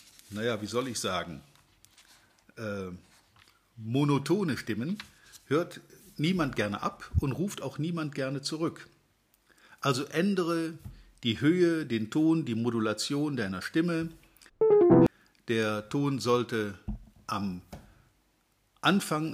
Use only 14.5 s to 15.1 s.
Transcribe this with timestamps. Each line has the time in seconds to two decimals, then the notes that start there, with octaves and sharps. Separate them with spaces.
14.61 A4
14.70 G#4
14.81 F4
14.90 C3 F3 B3 E4